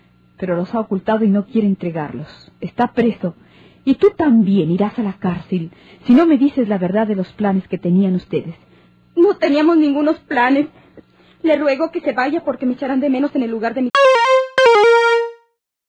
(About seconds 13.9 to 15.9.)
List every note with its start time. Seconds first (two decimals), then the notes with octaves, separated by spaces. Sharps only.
13.95 C#5
14.05 C5
14.15 A#4
14.25 C5
14.58 C5
14.66 A#4
14.75 G#4
14.83 A#4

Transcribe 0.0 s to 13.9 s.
pero los ha ocultado y no quiere entregarlos. Está preso. Y tú también irás a la cárcel si no me dices la verdad de los planes que tenían ustedes. No teníamos ningunos planes. Le ruego que se vaya porque me echarán de menos en el lugar de mi